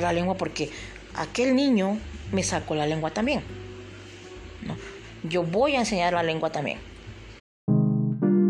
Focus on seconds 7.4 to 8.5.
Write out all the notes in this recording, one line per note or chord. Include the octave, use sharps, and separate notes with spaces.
C3 D#3 G#3
G3 A#3 D4 F4